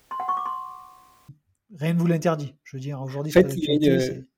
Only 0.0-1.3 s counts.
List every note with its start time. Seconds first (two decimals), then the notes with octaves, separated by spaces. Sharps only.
0.11 C6
0.20 F#5
0.28 C#6
0.37 D6
0.45 C6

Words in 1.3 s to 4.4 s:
rien ne vous l'interdit. Je veux dire, aujourd'hui, en fait, il y, a une,